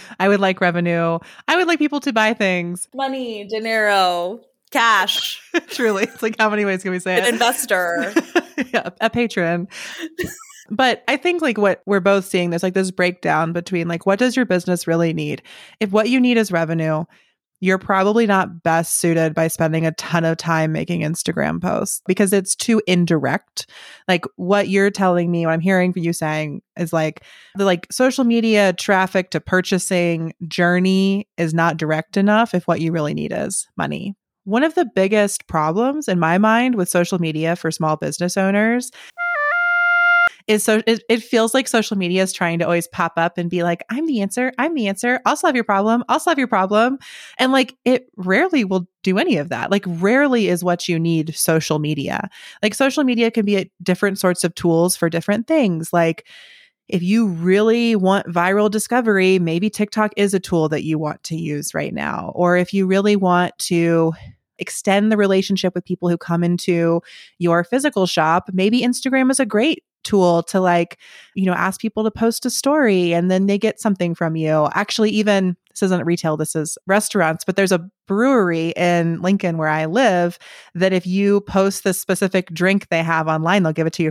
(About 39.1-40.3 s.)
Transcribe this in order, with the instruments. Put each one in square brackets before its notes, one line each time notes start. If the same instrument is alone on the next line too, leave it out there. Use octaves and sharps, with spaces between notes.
[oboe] F5
D5
F5